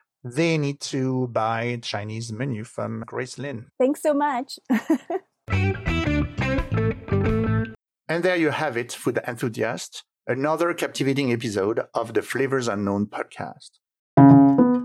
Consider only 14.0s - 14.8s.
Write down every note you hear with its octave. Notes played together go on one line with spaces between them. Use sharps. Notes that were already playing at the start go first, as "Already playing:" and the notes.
C#3
C#3
B3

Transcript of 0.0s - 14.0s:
they need to buy Chinese menu from Grace Lin. Thanks so much. and there you have it, food enthusiasts another captivating episode of the Flavors Unknown podcast.